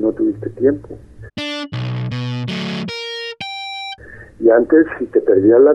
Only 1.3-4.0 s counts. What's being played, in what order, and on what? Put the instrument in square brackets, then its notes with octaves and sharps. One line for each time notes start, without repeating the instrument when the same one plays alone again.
[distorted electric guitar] D4
B1
B2
F#3 A3
A#4
G5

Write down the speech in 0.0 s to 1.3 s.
no tuviste tiempo.